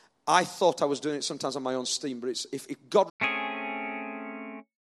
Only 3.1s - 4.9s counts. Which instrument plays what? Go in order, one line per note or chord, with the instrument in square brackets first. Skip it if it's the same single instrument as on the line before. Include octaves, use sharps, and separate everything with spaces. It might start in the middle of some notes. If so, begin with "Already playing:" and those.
[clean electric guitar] A3 C4 C#4 G#4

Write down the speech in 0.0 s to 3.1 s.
I thought I was doing it sometimes on my own steam, but if, if God